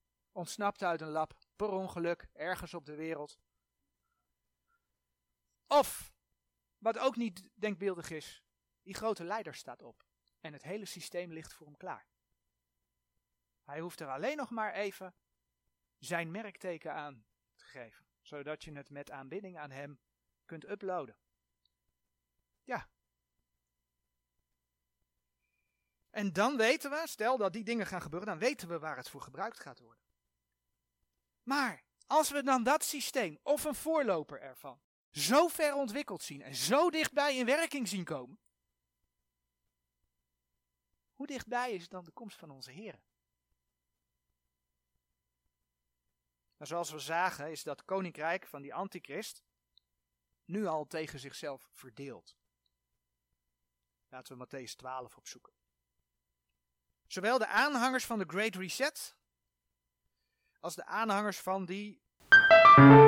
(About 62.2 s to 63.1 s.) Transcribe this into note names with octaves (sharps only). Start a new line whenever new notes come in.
G6
E5
D6
C#3
A4